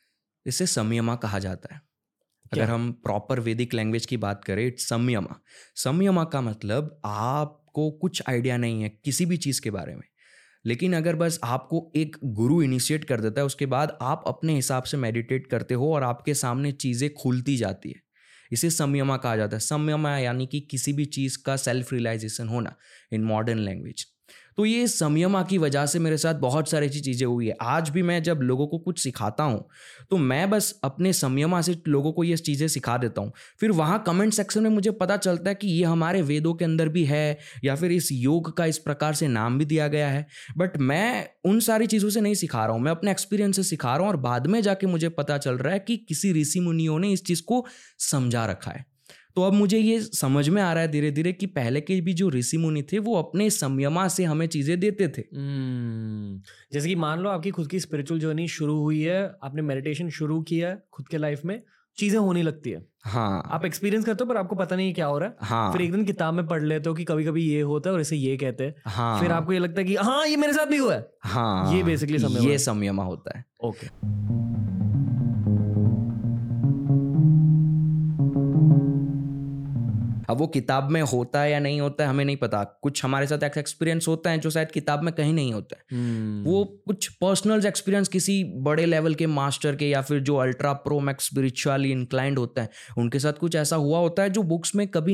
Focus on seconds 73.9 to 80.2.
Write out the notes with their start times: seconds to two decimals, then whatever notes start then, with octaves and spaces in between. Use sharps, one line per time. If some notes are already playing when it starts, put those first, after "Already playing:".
74.03 G#2
74.30 A#2
74.55 G#2
74.68 F#2
74.81 G#2
74.95 C#3
75.08 A#2
75.20 A#2
75.34 G#2
75.46 G#2
75.60 G#2
75.76 G#2
75.85 A#2
76.24 A#2
76.51 A#2
76.63 C#3
76.89 C#3
77.15 D#3
78.19 C#3
78.36 C#3
78.55 D#3
78.71 C#3
79.76 A#2
79.89 G#2
80.02 A#2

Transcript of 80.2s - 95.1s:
अब वो किताब में होता है या नहीं होता है हमें नहीं पता। कुछ हमारे साथ ऐसा एक्सपीरियंस होता है जो शायद किताब में कहीं नहीं होता। है हम्म। वो कुछ पर्सनल एक्सपीरियंस किसी बड़े लेवल के मास्टर के या फिर जो ultra pro max spiritually inclined होता है उनके साथ कुछ ऐसा हुआ होता है जो बुक्स में कभी